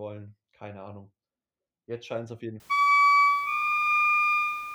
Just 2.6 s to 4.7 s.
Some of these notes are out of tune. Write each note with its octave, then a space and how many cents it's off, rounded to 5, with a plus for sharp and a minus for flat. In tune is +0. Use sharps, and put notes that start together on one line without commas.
D6 -45
D6 +45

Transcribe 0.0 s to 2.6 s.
wollen. Keine Ahnung. Jetzt scheint es auf jeden